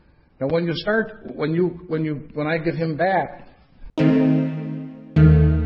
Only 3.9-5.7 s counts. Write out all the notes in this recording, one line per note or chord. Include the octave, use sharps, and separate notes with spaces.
D#3 A3 C4 D#4
D#2 D#3 A3